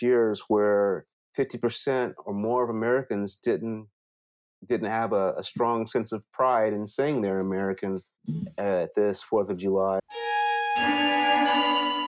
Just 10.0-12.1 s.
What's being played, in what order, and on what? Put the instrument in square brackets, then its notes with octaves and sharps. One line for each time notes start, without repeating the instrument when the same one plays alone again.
[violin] A#4 [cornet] G#5
[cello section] B3 D4 [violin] F6
[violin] B5 F6